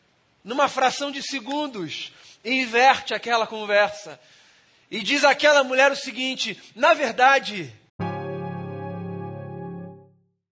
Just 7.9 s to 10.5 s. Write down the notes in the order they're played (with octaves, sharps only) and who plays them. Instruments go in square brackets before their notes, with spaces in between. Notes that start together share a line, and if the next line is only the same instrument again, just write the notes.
[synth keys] G#2 C#3 F3 G4 C#5 G#5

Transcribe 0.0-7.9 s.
numa fração de segundos, inverte aquela conversa. E diz àquela mulher o seguinte: na verdade,